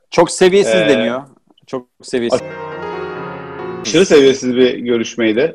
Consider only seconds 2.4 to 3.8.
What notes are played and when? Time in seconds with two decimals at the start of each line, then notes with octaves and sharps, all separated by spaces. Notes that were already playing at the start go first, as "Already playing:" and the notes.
Already playing: F#2 D#3 C5
2.50 A#4
2.72 F2 D#3 A#4
2.82 G#4
2.93 F#4
3.03 G#4
3.15 F2 C#3 F3
3.59 A#2 F3 F#4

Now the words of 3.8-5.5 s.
Aşırı seviyesiz bir görüşmeydi.